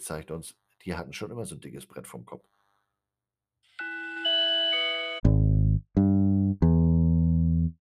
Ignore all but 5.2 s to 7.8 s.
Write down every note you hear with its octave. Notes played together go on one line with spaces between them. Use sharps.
G#1
G2
E2